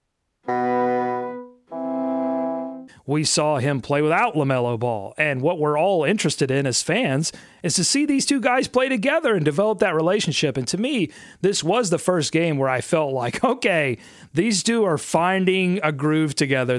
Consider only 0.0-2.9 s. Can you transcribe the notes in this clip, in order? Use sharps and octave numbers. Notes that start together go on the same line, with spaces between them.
B2 B3 B4
E3 C4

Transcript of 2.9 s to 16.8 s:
we saw him play without LaMelo Ball. And what we're all interested in as fans is to see these two guys play together and develop that relationship. And to me, this was the first game where I felt like, okay, these two are finding a groove together.